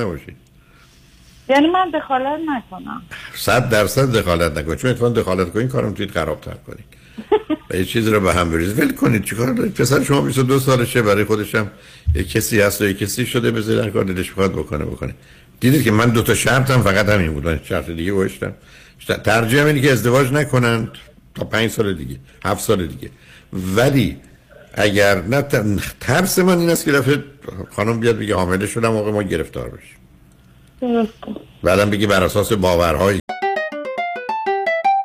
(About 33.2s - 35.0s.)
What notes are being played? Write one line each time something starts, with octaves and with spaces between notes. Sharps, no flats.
F#5
G4
D#5
D4
C5
F5
B4
A5
G4
E5
G5